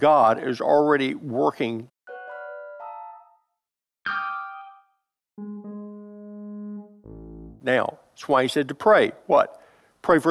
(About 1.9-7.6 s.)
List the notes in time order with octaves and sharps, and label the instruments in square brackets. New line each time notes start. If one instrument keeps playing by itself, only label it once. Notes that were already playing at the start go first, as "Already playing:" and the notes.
[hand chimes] B4 C#5 F#5 F#6
D5 B5 F6
F5 A5 A#5 D#6 E6
[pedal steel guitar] G5 D6 D#6 F6 G6
[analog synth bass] G#3
G#3
A1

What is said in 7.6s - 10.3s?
now. That's why he said to pray. What? Pray for